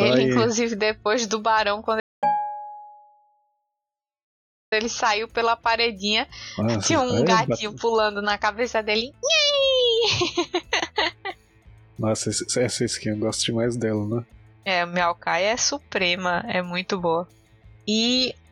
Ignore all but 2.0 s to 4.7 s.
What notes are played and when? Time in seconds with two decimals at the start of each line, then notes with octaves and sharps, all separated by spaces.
2.23 D5 G#5